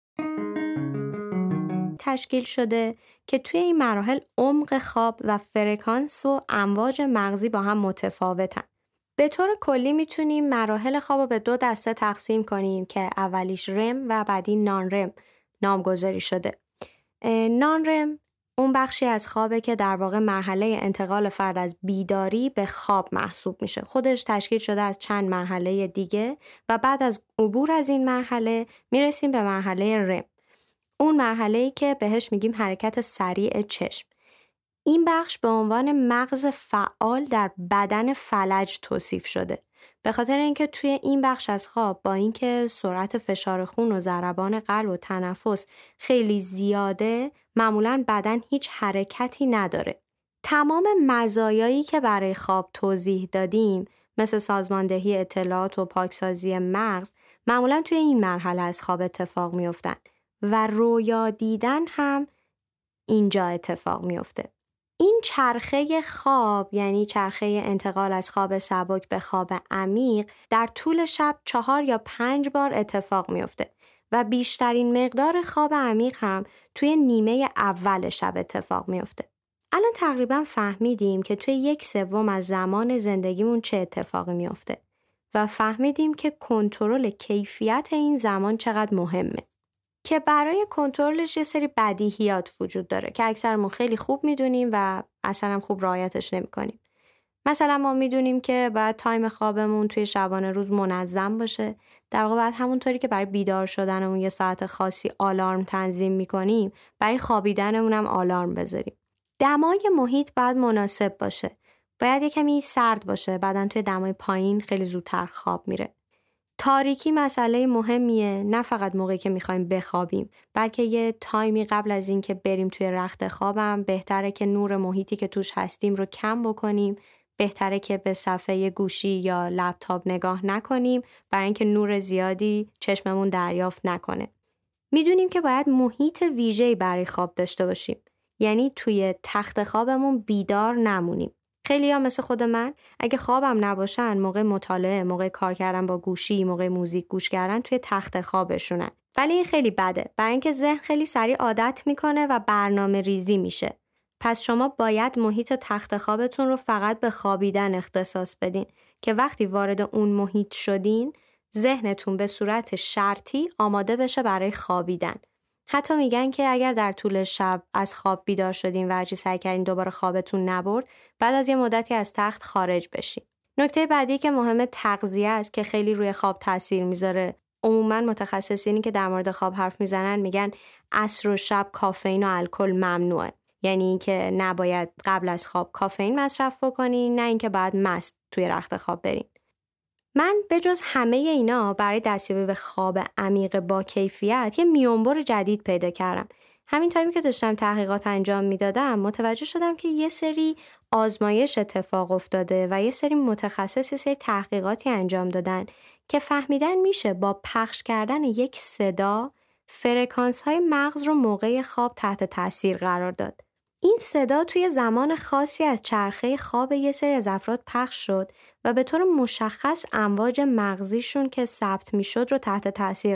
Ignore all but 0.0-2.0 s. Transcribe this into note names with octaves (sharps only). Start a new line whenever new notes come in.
D#4
G#3
D#4
C#3
G#3
G#3
F#3
D#3
F#3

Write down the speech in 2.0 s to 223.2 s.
تشکیل شده که توی این مراحل عمق خواب و فرکانس و امواج مغزی با هم متفاوتن. به طور کلی می‌تونیم مراحل خواب رو به دو دسته تقسیم کنیم که اولیش رم و بعدی نان رم نامگذاری شده. نان رم اون بخشی از خوابه که در واقع مرحله انتقال فرد از بیداری به خواب محسوب میشه. خودش تشکیل شده از چند مرحله دیگه و بعد از عبور از این مرحله می‌رسیم به مرحله رم. اون مرحله ای که بهش میگیم حرکت سریع چشم. این بخش به عنوان مغز فعال در بدن فلج توصیف شده. به خاطر اینکه توی این بخش از خواب با اینکه سرعت فشار خون و ضربان قلب و تنفس خیلی زیاده معمولا بدن هیچ حرکتی نداره. تمام مزایایی که برای خواب توضیح دادیم مثل سازماندهی اطلاعات و پاکسازی مغز معمولا توی این مرحله از خواب اتفاق میافتن و رویا دیدن هم اینجا اتفاق میافته. این چرخه خواب یعنی چرخه انتقال از خواب سبک به خواب عمیق در طول شب چهار یا پنج بار اتفاق میافته و بیشترین مقدار خواب عمیق هم توی نیمه اول شب اتفاق میافته. الان تقریبا فهمیدیم که توی یک سوم از زمان زندگیمون چه اتفاقی میافته و فهمیدیم که کنترل کیفیت این زمان چقدر مهمه. که برای کنترلش یه سری بدیهیات وجود داره که اکثرمون خیلی خوب می‌دونیم و اصلا خوب رعایتش نمی‌کنیم. مثلا ما می‌دونیم که باید تایم خوابمون توی شبانه روز منظم باشه. در واقع باید همونطوری که برای بیدار شدنمون یه ساعت خاصی آلارم تنظیم می‌کنیم برای خوابیدنمون هم آلارم بذاریم. دمای محیط باید مناسب باشه. باید یه کمی سرد باشه. بعدا توی دمای پایین خیلی زودتر خواب میره. تاریکی مسئله مهمیه نه فقط موقعی که می‌خوایم بخوابیم بلکه یه تایمی قبل از اینکه بریم توی رخت خوابم بهتره که نور محیطی که توش هستیم رو کم بکنیم بهتره که به صفحه گوشی یا لپتاپ نگاه نکنیم برای اینکه نور زیادی چشممون دریافت نکنه. می‌دونیم که باید محیط ویژه‌ای برای خواب داشته باشیم یعنی توی تخت خوابمون بیدار نمونیم. خیلی ها مثل خود من. اگه خوابم نباشن موقع مطالعه موقع کار کردن با گوشی موقع موزیک گوش کردن توی تخت خوابشونن ولی این خیلی بده. برای اینکه ذهن خیلی سریع عادت می‌کنه و برنامه ریزی میشه. پس شما باید محیط تخت خوابتون رو فقط به خوابیدن اختصاص بدین که وقتی وارد اون محیط شدین ذهنتون به صورت شرطی آماده بشه برای خوابیدن. حتی میگن که اگر در طول شب از خواب بیدار شدین و هرچی سعی کردین دوباره خوابتون نبرد بعد از یه مدتی از تخت خارج بشین نکته بعدی که مهم تغذیه است که خیلی روی خواب تاثیر می‌ذاره. عموما متخصصینی که در مورد خواب حرف می‌زنن میگن عصر و شب کافئین و الکل ممنوعه. یعنی اینکه نباید قبل از خواب کافئین مصرف بکنین نه اینکه باید مست توی رخت خواب برین. من به جز همه اینا برای دستیابی به خواب عمیق با کیفیت یه میونبر جدید پیدا کردم همین تایمی که داشتم تحقیقات انجام می‌دادم متوجه شدم که یه سری آزمایش اتفاق افتاده و یه سری متخصص یه سری تحقیقاتی انجام دادن که فهمیدن میشه با پخش کردن یک صدا فرکانس های مغز رو موقع خواب تحت تاثیر قرار داد. این صدا توی زمان خاصی از چرخه خواب یه سری از افراد پخش شد و به طور مشخص امواج مغزیشون که ثبت می‌شد رو تحت تاثیر